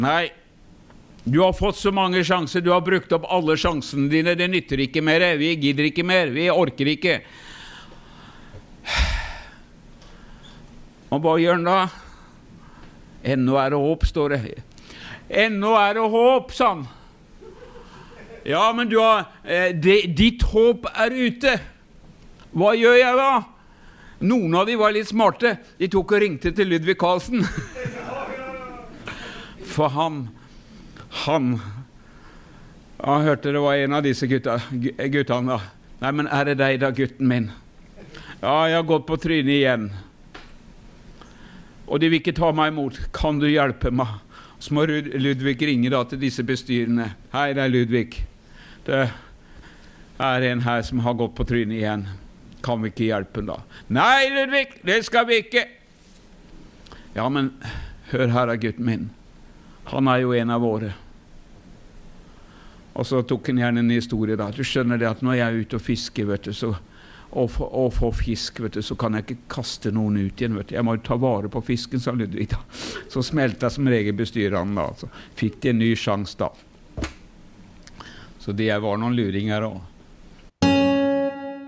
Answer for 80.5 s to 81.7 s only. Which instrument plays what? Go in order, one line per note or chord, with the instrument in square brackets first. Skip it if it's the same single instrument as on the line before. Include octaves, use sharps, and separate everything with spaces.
[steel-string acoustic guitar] C#4